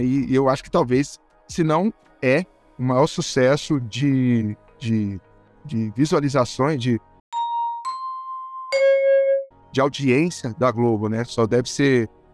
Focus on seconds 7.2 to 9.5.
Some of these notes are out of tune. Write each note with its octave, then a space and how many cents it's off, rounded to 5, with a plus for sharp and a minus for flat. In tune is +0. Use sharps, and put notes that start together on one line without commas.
A#5 +10
C6 +0
C#5 -30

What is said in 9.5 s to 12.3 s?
de audiência da Globo, né? Só deve ser